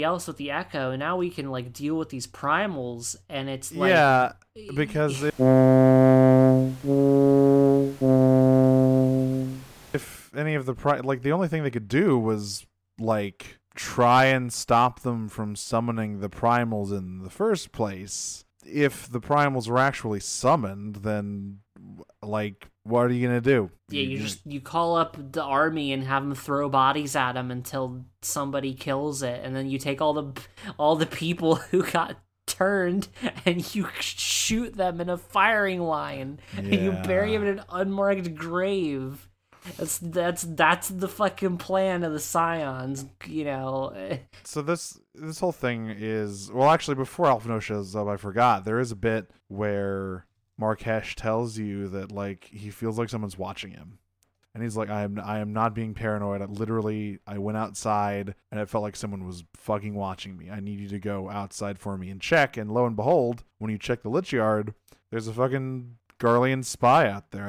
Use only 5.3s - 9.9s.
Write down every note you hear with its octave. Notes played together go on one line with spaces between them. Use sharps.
C3
C#3
C3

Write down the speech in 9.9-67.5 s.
if any of the pri- like the only thing they could do was like try and stop them from summoning the primals in the first place. If the primals were actually summoned, then like what are you gonna do? yeah, you just you call up the army and have them throw bodies at them until somebody kills it, and then you take all the all the people who got turned and you shoot them in a firing line and you bury them in an unmarked grave. That's that's that's the fucking plan of the Scions, you know. So this this whole thing is well actually before Alphinaud shows up I forgot there is a bit where Marques tells you that like he feels like someone's watching him. And he's like I am I am not being paranoid. I literally I went outside and it felt like someone was fucking watching me. I need you to go outside for me and check and lo and behold, when you check the Lich Yard, there's a fucking Garlean spy out there.